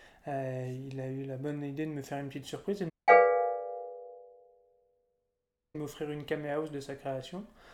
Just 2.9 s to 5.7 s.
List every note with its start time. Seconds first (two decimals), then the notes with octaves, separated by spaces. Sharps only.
3.08 G#4 A#4 B4 D5 F5 G#5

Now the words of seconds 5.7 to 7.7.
m'offrir une caméra house de sa création.